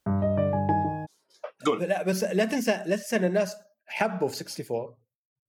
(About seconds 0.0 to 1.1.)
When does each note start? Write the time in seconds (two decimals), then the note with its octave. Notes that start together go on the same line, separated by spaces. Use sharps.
0.06 G2
0.22 G2 D#5
0.37 D3 D5
0.53 G2 G#5
0.69 D#3 G#5
0.84 D#3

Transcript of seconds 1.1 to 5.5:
قول. لا بس لا تنسى لا تنسى إن الناس حبوا في 64